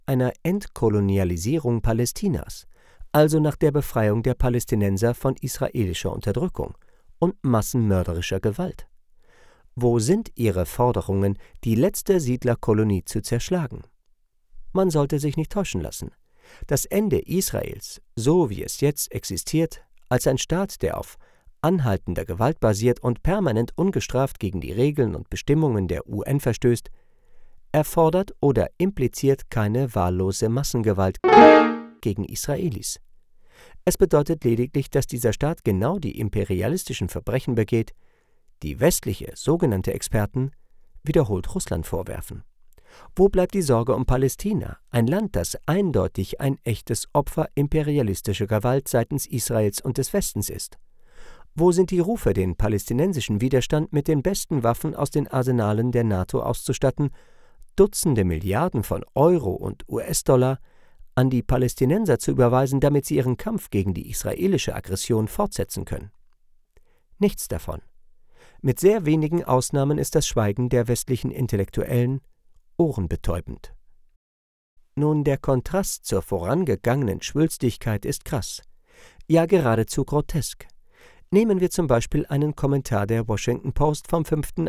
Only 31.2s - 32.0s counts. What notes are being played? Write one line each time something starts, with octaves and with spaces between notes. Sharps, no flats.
A#3 D#4 F#4 G#4 A4